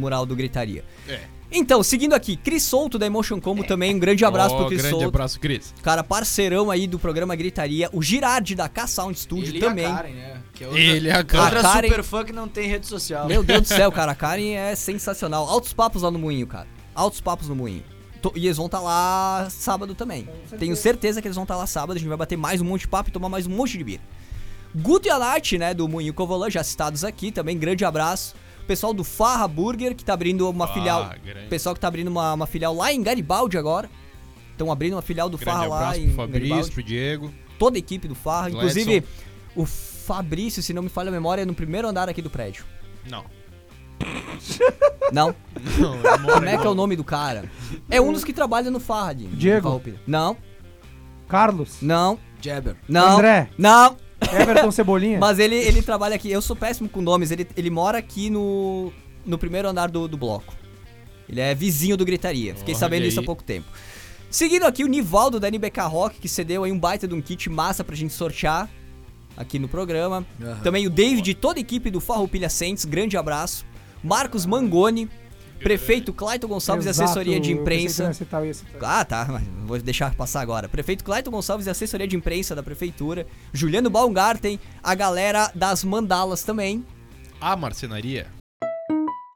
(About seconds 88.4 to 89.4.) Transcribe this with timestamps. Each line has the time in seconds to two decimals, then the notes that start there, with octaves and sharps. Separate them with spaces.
88.62 E5
88.90 D#4
89.08 B5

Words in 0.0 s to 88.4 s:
mural do Gritaria. É. Então, seguindo aqui, Cris Souto da Emotion Combo também, um grande abraço Ó, pro Cris grande Souto. abraço, Cris. Cara, parceirão aí do programa Gritaria. O Girardi da K-Sound Studio Ele também. e a Karen, né? Que é outra, Ele é a outra Karen. Karen- super fã que não tem rede social. Meu Deus do céu, cara, a Karen é sensacional. Altos papos lá no Moinho, cara. Altos papos no Moinho. Tô- E eles vão estar lá sábado também. Tenho certeza que eles vão estar lá sábado. A gente vai bater mais um monte de papo e tomar mais um monte de beer. Guto e a Nath, né, do Moinho Covolan, já citados aqui também. Grande abraço. O pessoal do Farra Burger, que tá abrindo uma Ah, filial. grande. O pessoal que tá abrindo uma, uma filial lá em Garibaldi agora. Estão abrindo uma filial do Grande Farra lá em pro Fabrício, Garibaldi pro Diego. toda a equipe do Farra. Do Inclusive, Edson. o Fabrício, se não me falha a memória, é no primeiro andar aqui do prédio. Não. Não? Não, mora Como é que é o nome do cara? É um dos que trabalha no Farra, Dinho. Diego. Não, Carlos. não, Jabber. não. André. Não. Everton Cebolinha. Mas ele, ele trabalha aqui. Eu sou péssimo com nomes. Ele, ele mora aqui no, no primeiro andar do, do bloco. Ele é vizinho do Gritaria. Fiquei Olha sabendo isso há aí. pouco tempo. Seguindo aqui o Nivaldo da NBK Rock, que cedeu aí um baita de um kit massa pra gente sortear aqui no programa. Aham. Também o David e toda a equipe do Farroupilha Saints, grande abraço. Marcos Mangoni, prefeito Clayton Gonçalves e Exato, assessoria de imprensa. citar, citar. Ah, tá, mas vou deixar passar agora. Prefeito Clayton Gonçalves e assessoria de imprensa da prefeitura. Juliano Baumgarten, a galera das mandalas também. A marcenaria.